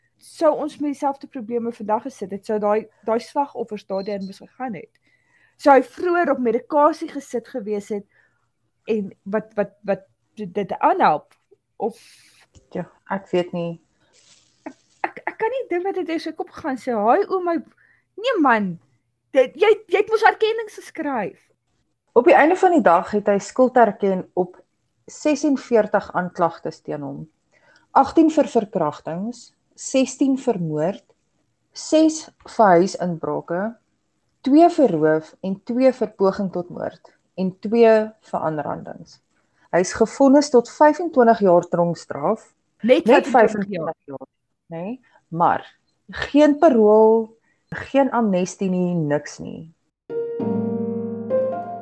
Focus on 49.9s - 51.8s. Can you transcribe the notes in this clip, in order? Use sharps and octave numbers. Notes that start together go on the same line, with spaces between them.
A#4
A2 G3 A#3
C5
F5